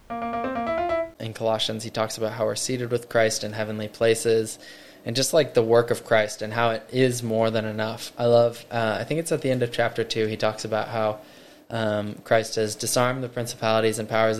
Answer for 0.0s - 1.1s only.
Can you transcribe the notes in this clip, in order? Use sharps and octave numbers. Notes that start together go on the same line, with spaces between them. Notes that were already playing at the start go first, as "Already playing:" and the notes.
A#3
A#3
A#3
C4
A#3
E4
F4
E4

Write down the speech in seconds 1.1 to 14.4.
in Colossians, he talks about how we're seated with Christ in heavenly places, and just like the work of Christ and how it is more than enough. I love. Uh, I think it's at the end of chapter two. He talks about how um, Christ has disarmed the principalities and powers